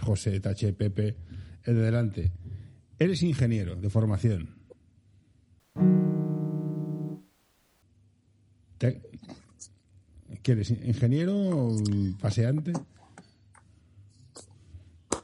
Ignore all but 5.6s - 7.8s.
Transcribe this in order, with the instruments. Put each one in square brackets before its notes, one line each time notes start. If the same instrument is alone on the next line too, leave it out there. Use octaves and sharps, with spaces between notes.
[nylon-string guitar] D3 D#3 F#3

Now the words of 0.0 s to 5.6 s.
José, Tache, Pepe, el de delante. Eres ingeniero de formación.